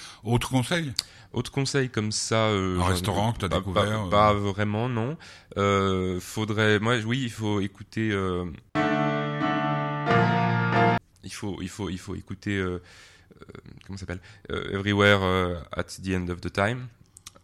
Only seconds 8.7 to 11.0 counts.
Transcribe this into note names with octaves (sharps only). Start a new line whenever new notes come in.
D3 A3 D4
D3 A3 D4
A#2 F3 A#3 F4
A#2 F3 A#3 F4